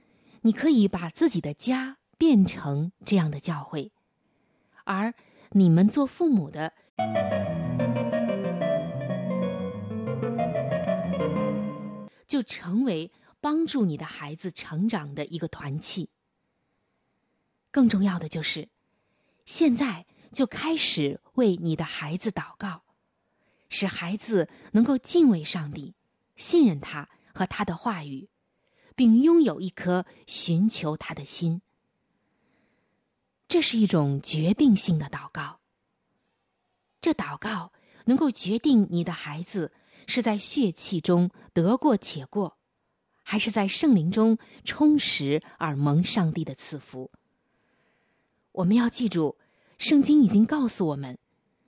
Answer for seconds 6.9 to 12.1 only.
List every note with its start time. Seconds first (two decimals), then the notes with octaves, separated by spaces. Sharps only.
6.99 A2 E5 F#5
7.15 G2 D5 E5
7.31 G2 C#5 D#5
7.47 E2
7.64 B2
7.79 A#3 C5 D5
7.96 A#3 C5 D5
8.12 A#3 C#5 D#5
8.28 G3 C5 D5
8.44 F3 C5 D5
8.60 D3 D5 E5
8.77 E2
8.93 C3
9.01 D5
9.09 F#3 C#5 D#5
9.26 A#3 C5
9.42 F#2 B4 C#5
9.58 F#2
9.74 G#2
9.90 A3
10.06 C3 A#4 C5
10.22 A#3 A4 B4
10.38 E2 D#5 F5
10.55 C3 D5 E5
10.71 F2 C#5 D#5
10.87 F#3 D5 E5
11.04 F2
11.13 C#5
11.20 D3 A#4 C5
11.36 G#3 C5